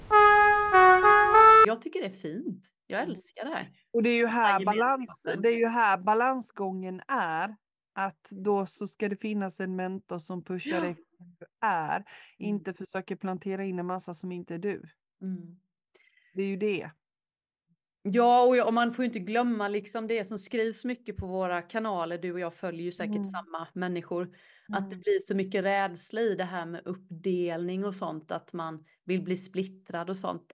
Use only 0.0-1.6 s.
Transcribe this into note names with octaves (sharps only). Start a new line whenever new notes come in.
G#4
F#4
G#4
A4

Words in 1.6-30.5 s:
jag tycker det är fint. Jag Mm. älskar det här. Och det är ju här, balans, det är ju här balansgången är. Att då så ska det finnas en mentor som pushar Ja. dig för den du är. Inte försöker plantera in en massa som inte är du. Mm. Det är ju det. Ja, och man får ju inte glömma liksom det som skrivs mycket på våra kanaler. Du och jag följer ju säkert Mm. samma människor. Att det Mm. blir så mycket rädsla i det här med uppdelning och sånt. Att man vill bli splittrad och sånt.